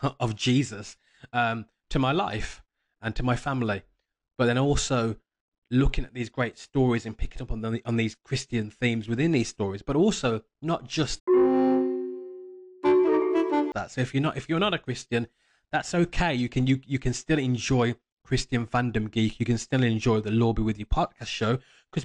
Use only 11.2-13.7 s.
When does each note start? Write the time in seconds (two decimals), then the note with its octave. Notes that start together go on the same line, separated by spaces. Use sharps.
11.27 F#4
11.34 C4 G4
12.84 D4 F#4
13.04 E4
13.07 D#4 A4
13.14 G#4
13.22 G4
13.34 E4
13.52 D4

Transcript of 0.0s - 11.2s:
of Jesus. Um, to my life and to my family, but then also looking at these great stories and picking up on the, on these Christian themes within these stories, but also not just